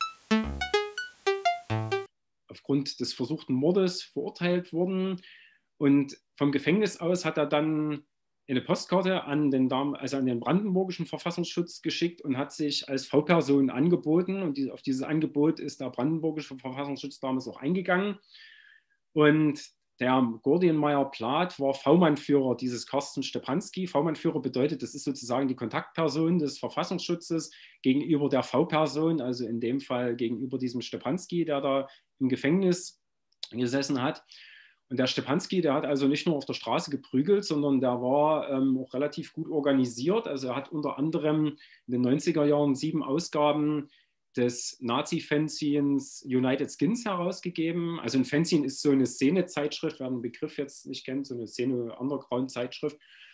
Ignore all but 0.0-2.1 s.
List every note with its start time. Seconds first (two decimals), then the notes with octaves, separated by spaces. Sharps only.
0.01 E6
0.31 A3
0.44 C#2
0.61 F#5
0.74 G#4
0.98 F#6
1.27 G4
1.45 F5
1.70 A2
1.92 G4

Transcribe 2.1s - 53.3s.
aufgrund des versuchten Mordes verurteilt worden. Und vom Gefängnis aus hat er dann eine Postkarte an den, also an den brandenburgischen Verfassungsschutz geschickt und hat sich als V-Person angeboten. Und auf dieses Angebot ist der brandenburgische Verfassungsschutz damals auch eingegangen. Und der Gordienmeier Plath war V-Mann-Führer dieses Carsten Stepanski. V-Mann-Führer bedeutet, das ist sozusagen die Kontaktperson des Verfassungsschutzes gegenüber der V-Person, also in dem Fall gegenüber diesem Stepanski, der da im Gefängnis gesessen hat. Und der Stepanski, der hat also nicht nur auf der Straße geprügelt, sondern der war ähm, auch relativ gut organisiert. Also er hat unter anderem in den 90er Jahren sieben Ausgaben des Nazi-Fanzines United Skins herausgegeben. Also ein Fanzine ist so eine Szene-Zeitschrift, wer den Begriff jetzt nicht kennt, so eine Szene-Underground-Zeitschrift.